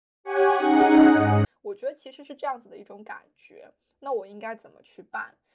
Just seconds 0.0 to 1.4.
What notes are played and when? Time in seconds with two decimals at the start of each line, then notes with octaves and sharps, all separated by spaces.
0.24 G4 C#5 F#5 G#5
0.56 C#4 D#4 G#4 D#5 F#5
1.13 G#2